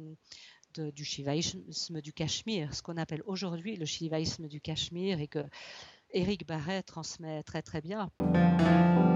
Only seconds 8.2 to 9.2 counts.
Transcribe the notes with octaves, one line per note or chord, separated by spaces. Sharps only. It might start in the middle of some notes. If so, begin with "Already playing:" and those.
Already playing: F2 D3 G3 B3
F3
E3
F3
D3 G3 B3